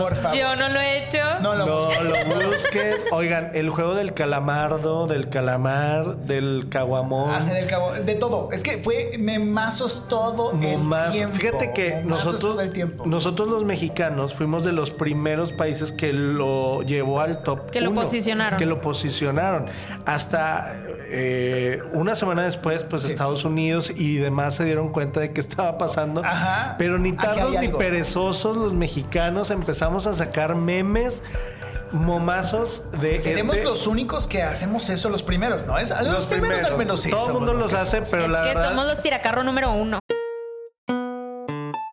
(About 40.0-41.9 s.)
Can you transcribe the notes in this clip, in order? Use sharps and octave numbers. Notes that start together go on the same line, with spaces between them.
A#4
B3
D3
A5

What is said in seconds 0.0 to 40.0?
Por favor. Yo no lo he hecho. No lo No busquen. lo busques. Oigan, el juego del calamardo, del calamar, del caguamón. Ángel del Cabo, de todo. Es que fue memazos todo el tiempo. Fíjate que nosotros, todo el tiempo. nosotros los mexicanos fuimos de los primeros países que lo llevó al top. Que lo uno, posicionaron. Que lo posicionaron. Hasta eh, una semana después, pues Sí. Estados Unidos y demás se dieron cuenta de que estaba pasando. Ajá. Pero ni tardos ni perezosos los mexicanos empezamos a sacar memes momazos de Seremos este- los únicos que hacemos eso los primeros, ¿no? Es, los, primeros, al menos sí. Todo el mundo los hace, pero es la que verdad. somos los tiracarro número uno.